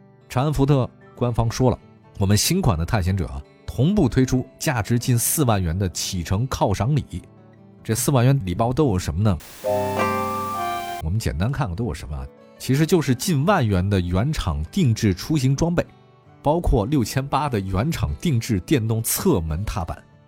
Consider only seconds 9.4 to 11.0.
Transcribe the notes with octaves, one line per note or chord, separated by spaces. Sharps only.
G2 C3 C5 D#5 F#5 A5
A3 C4 G4 C5 D6
F4 G5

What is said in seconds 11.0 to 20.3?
我们简单看看都有什么，其实就是近万元的原厂定制出行装备，包括六千八的原厂定制电动侧门踏板。